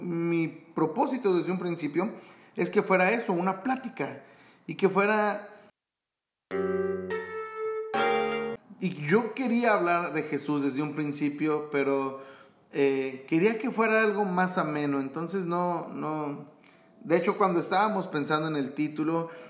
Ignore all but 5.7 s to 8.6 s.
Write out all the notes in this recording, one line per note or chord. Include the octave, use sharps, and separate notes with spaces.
F#2 G4
A4 A#5
D2 G#4 A#4 C#5 F5 G5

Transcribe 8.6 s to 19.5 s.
y yo quería hablar de Jesús desde un principio, pero eh, quería que fuera algo más ameno. Entonces no, no, de hecho cuando estábamos pensando en el título,